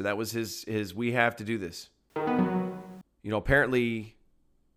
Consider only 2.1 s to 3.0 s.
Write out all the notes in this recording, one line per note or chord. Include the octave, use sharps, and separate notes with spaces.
D#3
B3
F#3